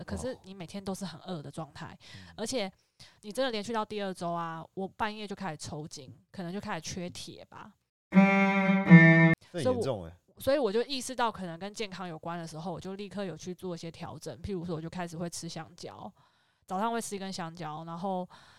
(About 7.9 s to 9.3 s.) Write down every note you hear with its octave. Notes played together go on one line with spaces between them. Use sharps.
G3
E3